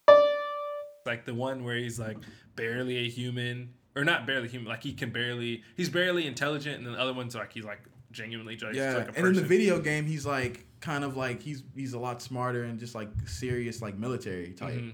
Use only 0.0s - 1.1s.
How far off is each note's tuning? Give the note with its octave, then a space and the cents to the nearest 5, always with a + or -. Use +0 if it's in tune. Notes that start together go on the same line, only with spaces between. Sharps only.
D5 -10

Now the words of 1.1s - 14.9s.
Like the one where he's like barely a human, or not barely human. Like he can barely, he's barely intelligent, and then the other one's like he's like genuinely just Yeah, like a and in the video game, he's like kind of like he's he's a lot smarter and just like serious like military type.